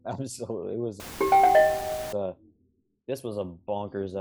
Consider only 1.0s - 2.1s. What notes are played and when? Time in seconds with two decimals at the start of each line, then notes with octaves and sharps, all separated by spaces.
1.21 G4
1.32 G5
1.43 F#5
1.55 D#5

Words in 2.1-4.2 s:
a this was a bonkers